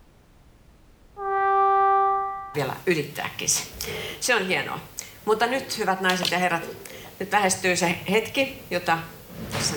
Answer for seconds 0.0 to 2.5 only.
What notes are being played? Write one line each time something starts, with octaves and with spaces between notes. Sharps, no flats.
G4